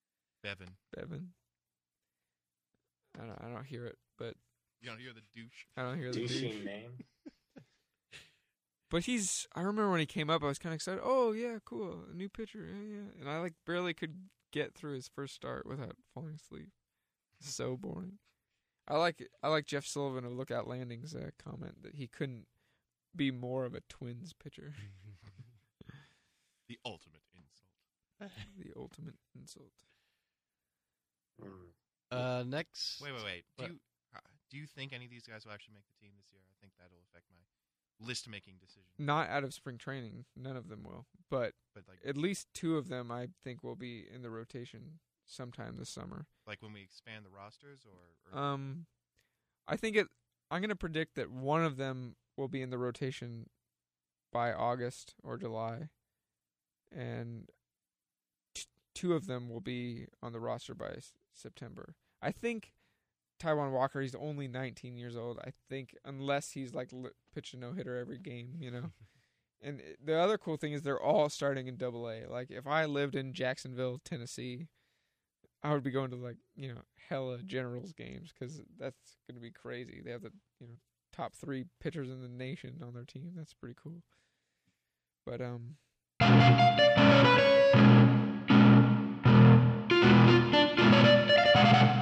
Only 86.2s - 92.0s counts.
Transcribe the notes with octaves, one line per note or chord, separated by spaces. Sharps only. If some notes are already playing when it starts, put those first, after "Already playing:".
B2 G#3 C#4 F5
F5
F5
D5
B2 G#3 C#4 D5
C#5
B4
C#5
B2 G#3 C#4
B2 G#3 C#4
B2 G#3 B3
F4
B2 G#3 B3 F#4
F4
D4
B2 G#3 B3 F4
C#5
D5
D5
F5
D5
B2 G#3 F#5
F5
F#5